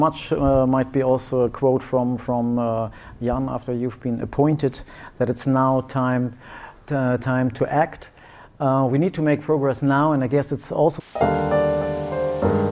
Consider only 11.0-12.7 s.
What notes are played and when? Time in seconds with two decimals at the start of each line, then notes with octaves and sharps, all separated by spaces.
11.15 D#5
11.21 D#2 D3 G3 F5
11.51 D5
11.81 D5
12.12 C5
12.42 G2 D#3 G#3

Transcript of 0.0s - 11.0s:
much, uh, might be also a quote from from uh, Jan after you've been appointed that it's now time to, uh, time to act. Uh, we need to make progress now, and I guess it's also